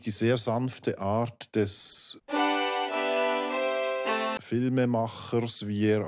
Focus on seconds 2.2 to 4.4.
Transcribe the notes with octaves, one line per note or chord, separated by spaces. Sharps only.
D4 G4 B4 F#5
B3 D4 G4 B4 E5
G4 C5 E5
A3 C4